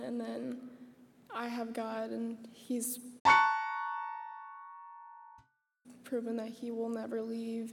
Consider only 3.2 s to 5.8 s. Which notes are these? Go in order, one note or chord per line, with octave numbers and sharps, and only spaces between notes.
A5 A#5 C#6 F#6 C#7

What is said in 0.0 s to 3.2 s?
And then I have God, and He's